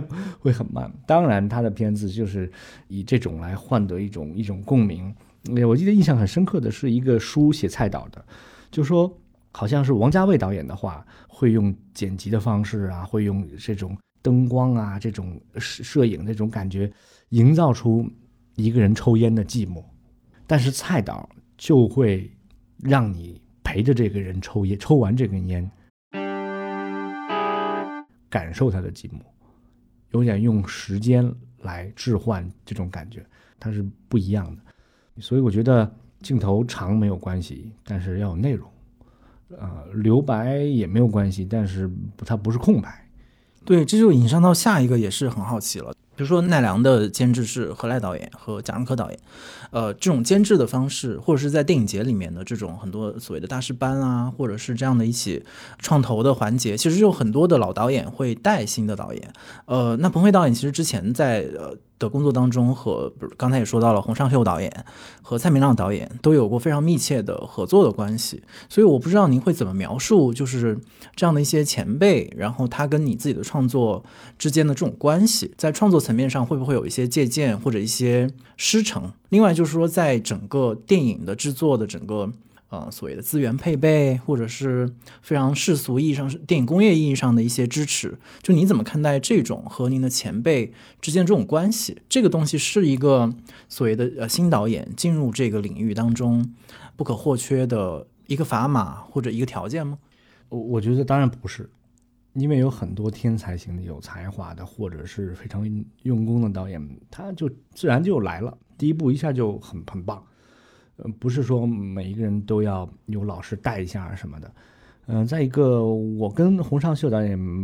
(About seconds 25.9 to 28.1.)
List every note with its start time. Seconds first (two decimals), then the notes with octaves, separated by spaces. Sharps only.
26.14 G3 D4 G5
27.30 G3 E4 G#4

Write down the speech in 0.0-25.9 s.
会很慢。当然，他的片子就是以这种来换得一种一种共鸣。我记得印象很深刻的是一个书写蔡导的，就说好像是王家卫导演的话，会用剪辑的方式啊，会用这种灯光啊，这种摄摄影那种感觉。营造出一个人抽烟的寂寞，但是菜导就会让你陪着这个人抽烟，抽完这根烟，